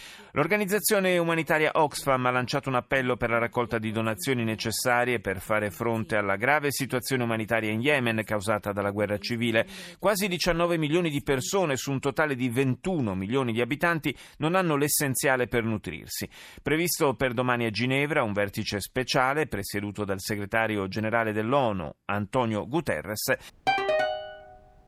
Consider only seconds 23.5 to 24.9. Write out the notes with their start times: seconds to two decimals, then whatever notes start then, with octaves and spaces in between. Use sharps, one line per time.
23.67 G5
23.78 G4
23.88 D#5
23.99 F#5